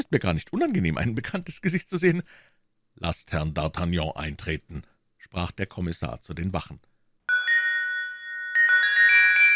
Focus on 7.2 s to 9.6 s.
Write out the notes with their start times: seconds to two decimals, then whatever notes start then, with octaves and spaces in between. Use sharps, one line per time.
7.29 F#6
7.48 A#6
8.55 A#6
8.69 F#6
8.83 G#6
8.96 A#6
9.09 D7
9.36 D7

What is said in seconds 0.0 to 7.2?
ist mir gar nicht unangenehm, ein bekanntes Gesicht zu sehen. Lasst Herrn D'Artagnan eintreten, sprach der Kommissar zu den Wachen.